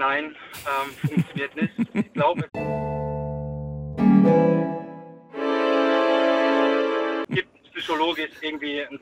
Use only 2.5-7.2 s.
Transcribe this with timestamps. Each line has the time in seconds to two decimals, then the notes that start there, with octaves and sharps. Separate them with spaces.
2.54 D2 E5 A5
3.97 D#3 G3 G#3 A#3 C#4
4.24 E3 C#4 E4 C5 D5 G#5
5.34 C#4 E4 G#4 A4 C5 D5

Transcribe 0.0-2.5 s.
nein, ähm, funktioniert nicht. Ich glaube,